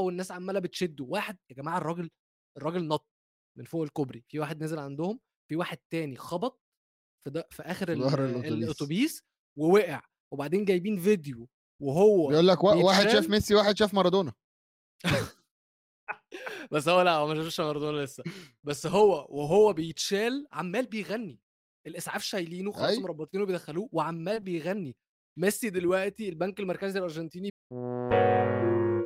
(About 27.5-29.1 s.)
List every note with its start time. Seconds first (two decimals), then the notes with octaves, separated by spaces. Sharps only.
27.72 B2
28.11 G#2 A#4 B4 C#5 F#5
28.60 F4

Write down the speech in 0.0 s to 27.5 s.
والناس عمالة بتشده. واحد يا جماعة الراجل الراجل نط من فوق الكوبري. في واحد نزل عندهم في واحد تاني خبط في, ده في آخر. الأتوبيس ووقع وبعدين جايبين فيديو وهو بيقول لك وا- واحد. شاف ميسي واحد شاف مارادونا بس هو لا هو ما شافش مارادونا لسه بس هو وهو بيتشال عمال بيغني الإسعاف شايلينه خلاص. مربطينه بيدخلوه وعمال بيغني ميسي دلوقتي البنك المركزي الأرجنتيني